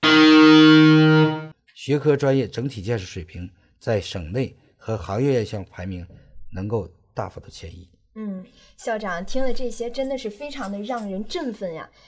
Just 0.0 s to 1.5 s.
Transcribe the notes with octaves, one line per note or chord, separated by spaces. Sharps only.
D#3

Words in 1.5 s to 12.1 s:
学科专业整体建设水平在省内和行业院校排名能够大幅度前移。嗯，校长听了这些，真的是非常的让人振奋呀！